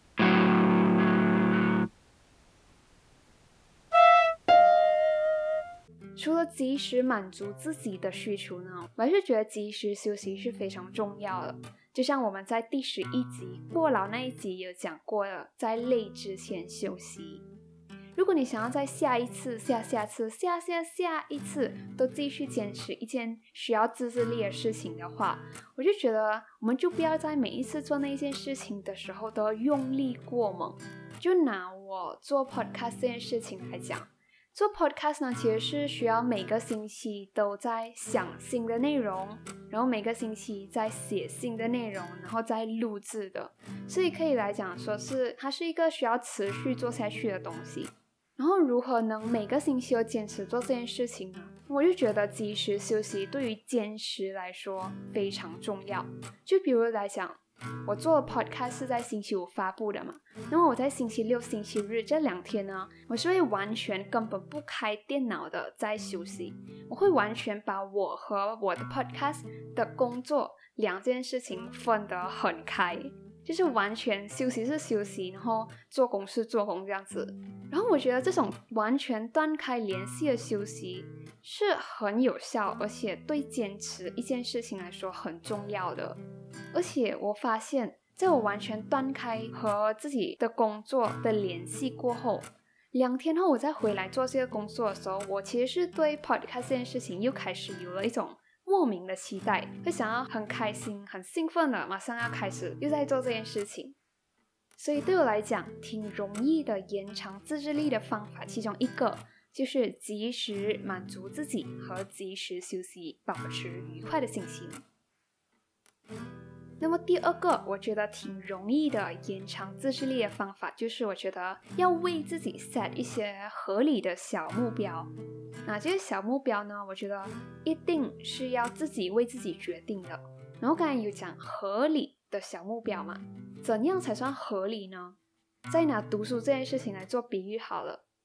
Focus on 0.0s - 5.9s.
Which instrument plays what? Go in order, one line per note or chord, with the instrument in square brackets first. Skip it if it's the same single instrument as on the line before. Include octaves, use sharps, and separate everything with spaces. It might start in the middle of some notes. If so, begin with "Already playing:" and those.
[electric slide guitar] A2 F#3
[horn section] E5 [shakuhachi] F5
[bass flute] D#5 [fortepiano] F5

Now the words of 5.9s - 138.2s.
除了及时满足自己的需求呢，我还是觉得及时休息是非常重要的。就像我们在第十一集过劳那一集有讲过了，在累之前休息。如果你想要在下一次、下下次、下下下一次都继续坚持一件需要自制力的事情的话，我就觉得我们就不要在每一次做那一件事情的时候都用力过猛。就拿我做 podcast 这件事情来讲，做 podcast 呢，其实是需要每个星期都在想新的内容，然后每个星期在写新的内容，然后再录制的，所以可以来讲说是它是一个需要持续做下去的东西。然后如何能每个星期都坚持做这件事情呢？我就觉得及时休息对于坚持来说非常重要。就比如来讲，我做 podcast 是在星期五发布的嘛，那么我在星期六、星期日这两天呢，我是会完全根本不开电脑的在休息，我会完全把我和我的 podcast 的工作两件事情分得很开。就是完全休息是休息，然后做工是做工这样子。然后我觉得这种完全断开联系的休息是很有效，而且对坚持一件事情来说很重要的。而且我发现，在我完全断开和自己的工作的联系过后，两天后我再回来做这个工作的时候，我其实是对 podcast 这件事情又开始有了一种。莫名的期待，会想要很开心、很兴奋的，马上要开始又在做这件事情。所以对我来讲，挺容易的延长自制力的方法，其中一个就是及时满足自己和及时休息，保持愉快的心情。那么第二个，我觉得挺容易的延长自制力的方法，就是我觉得要为自己 set 一些合理的小目标。那这些小目标呢？我觉得一定是要自己为自己决定的。然后刚才有讲合理的小目标嘛？怎样才算合理呢？再拿读书这件事情来做比喻好了。